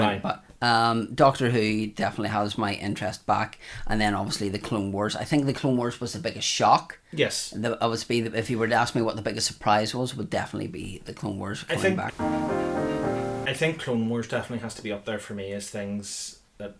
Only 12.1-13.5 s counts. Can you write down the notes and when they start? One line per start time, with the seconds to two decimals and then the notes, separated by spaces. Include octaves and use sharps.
12.19 F2 D#3 A#3
12.47 D#2 D#3 G3 C4 F4
12.75 D#2 D3 A3 C4 D#4
13.03 A#2 G3 C4 F4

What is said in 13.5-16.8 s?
I think Clone Wars definitely has to be up there for me as things that